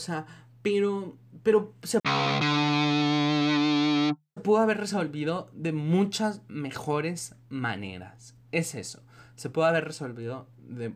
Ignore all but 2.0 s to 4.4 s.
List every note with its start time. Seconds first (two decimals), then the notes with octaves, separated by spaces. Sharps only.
2.05 C#2
2.41 D3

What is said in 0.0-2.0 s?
sea, pero, pero se